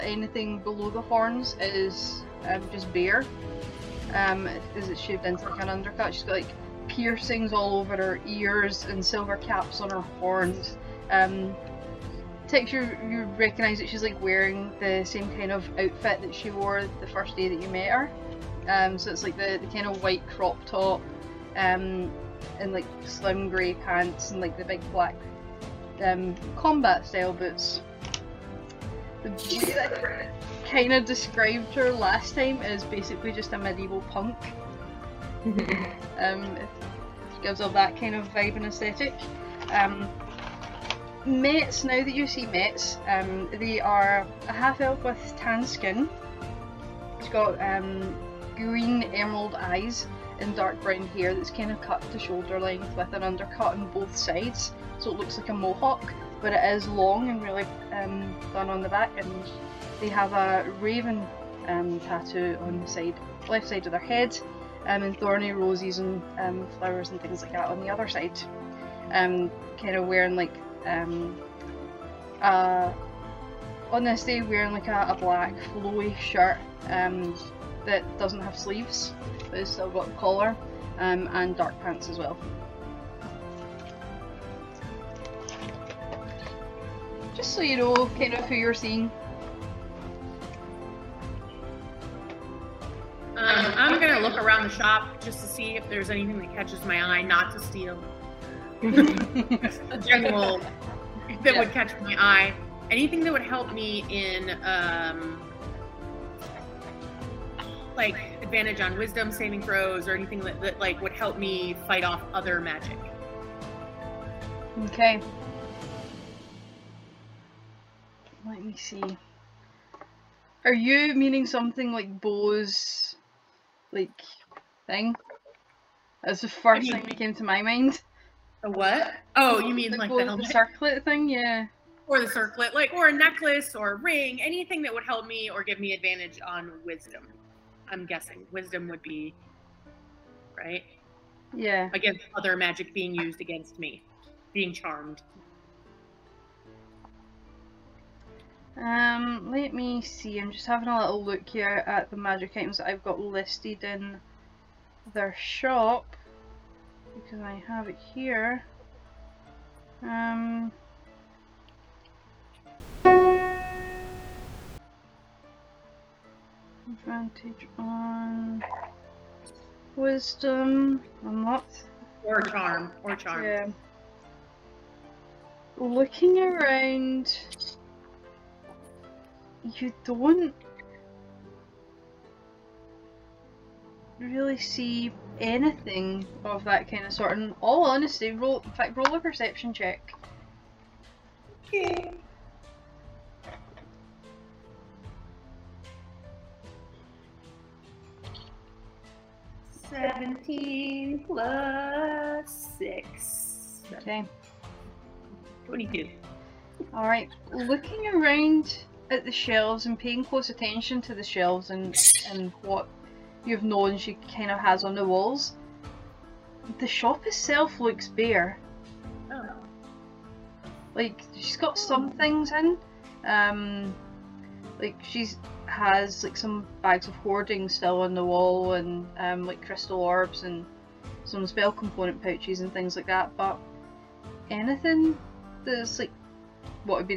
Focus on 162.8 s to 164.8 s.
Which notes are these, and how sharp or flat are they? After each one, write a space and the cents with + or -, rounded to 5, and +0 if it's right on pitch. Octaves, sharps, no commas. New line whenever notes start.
F#4 -10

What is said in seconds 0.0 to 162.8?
anything below the horns is um, just bare. Um, is it shaved into like an undercut? She's got like piercings all over her ears and silver caps on her horns. Um, texture you recognize that she's like wearing the same kind of outfit that she wore the first day that you met her. Um so it's like the, the kind of white crop top um and like slim grey pants and like the big black um combat style boots. The way that kind of described her last time is basically just a medieval punk um it gives off that kind of vibe and aesthetic um Mets, now that you see Mets, um, they are a half elf with tan skin. It's got um, green emerald eyes and dark brown hair that's kind of cut to shoulder length with an undercut on both sides, so it looks like a mohawk, but it is long and really um, done on the back. And they have a raven um, tattoo on the side, left side of their head, um, and thorny roses and um, flowers and things like that on the other side. Um, kind of wearing like um, uh, on this day wearing like a, a black flowy shirt um, that doesn't have sleeves but it's still got a collar um, and dark pants as well. Just so you know kind of who you're seeing. Um, I'm gonna look around the shop just to see if there's anything that catches my eye, not to steal. general that would catch my eye. Anything that would help me in um, like advantage on wisdom saving throws or anything that, that like would help me fight off other magic. Okay. Let me see. Are you meaning something like Bo's like thing? That's the first mean- thing that came to my mind. A what? Oh, you mean like Bo's the helmet circlet thing? Yeah. or the circlet, like or a necklace or a ring, anything that would help me or give me advantage on wisdom. I'm guessing wisdom would be right Yeah. against other magic being used against me, being charmed. Um, let me see. I'm just having a little look here at the magic items that I've got listed in their shop because I have it here. Um,